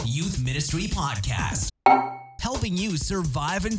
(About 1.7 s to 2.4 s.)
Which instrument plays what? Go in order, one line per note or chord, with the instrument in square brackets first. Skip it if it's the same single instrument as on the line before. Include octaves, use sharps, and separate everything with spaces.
[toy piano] G5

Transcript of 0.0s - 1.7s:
Youth Ministry Podcast,